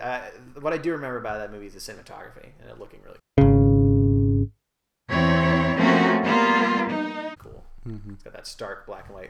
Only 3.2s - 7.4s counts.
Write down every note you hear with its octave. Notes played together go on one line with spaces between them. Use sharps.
G#1 C#3
E2 C4 E4 C#5
F3 A3 A#3 C4 C#4 F#4
G3 A#3 B3 F4
D#4